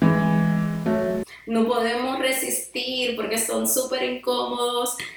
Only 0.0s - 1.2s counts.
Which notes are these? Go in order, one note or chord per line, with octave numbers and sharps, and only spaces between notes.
E3 G#3
F#3 A3